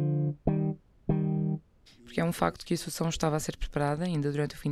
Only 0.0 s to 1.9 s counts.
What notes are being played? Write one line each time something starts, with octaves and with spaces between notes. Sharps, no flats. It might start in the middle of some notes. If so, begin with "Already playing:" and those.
Already playing: D3 F3
D#3 G3
D#3 G3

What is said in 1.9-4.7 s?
porque é um facto que a associação estava a ser preparada, ainda durante o fim